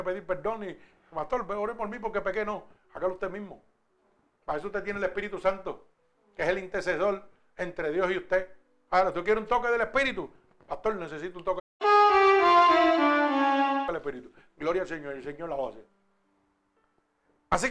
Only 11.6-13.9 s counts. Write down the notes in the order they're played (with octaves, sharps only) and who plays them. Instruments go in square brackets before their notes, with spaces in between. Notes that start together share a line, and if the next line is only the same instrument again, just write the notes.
[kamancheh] G#4
G4
F4
E4
D4
C#4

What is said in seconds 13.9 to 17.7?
del Espíritu. Gloria al Señor, el Señor la va a hacer. Así